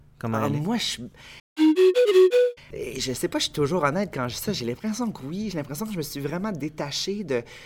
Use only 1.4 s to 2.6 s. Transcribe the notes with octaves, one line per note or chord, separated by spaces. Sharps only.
D#4
F#4
B4
G#4
F#4
B4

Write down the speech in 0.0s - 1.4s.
Comment ah, moi, je,